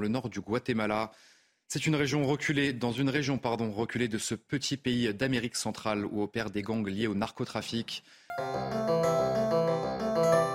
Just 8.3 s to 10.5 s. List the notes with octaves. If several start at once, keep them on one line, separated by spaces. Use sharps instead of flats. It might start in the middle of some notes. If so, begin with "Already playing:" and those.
Already playing: F5
C3
C2
A3
E3
C3 E5
C2
A3
E3
C3
C2
A3
E3
E5
C3 D5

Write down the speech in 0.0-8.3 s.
le nord du Guatemala. C'est une région reculée, dans une région pardon, reculée de ce petit pays d'Amérique centrale où opèrent des gangs liés au narcotrafic.